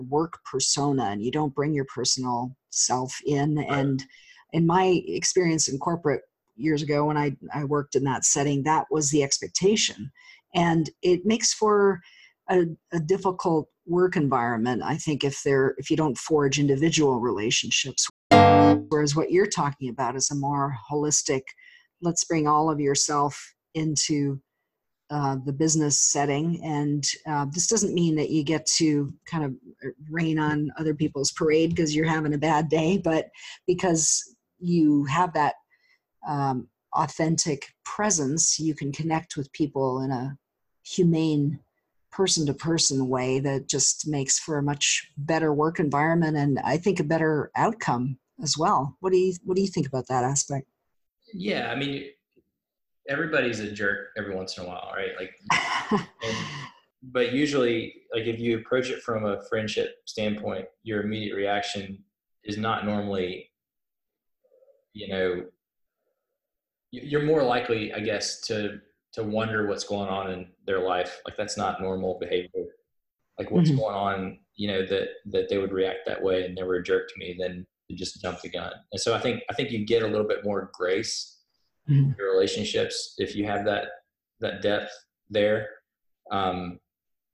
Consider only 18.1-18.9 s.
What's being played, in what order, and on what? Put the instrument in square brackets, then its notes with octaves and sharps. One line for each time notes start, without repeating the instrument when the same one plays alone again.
[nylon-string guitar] G2 D3 A#3 D#5 F5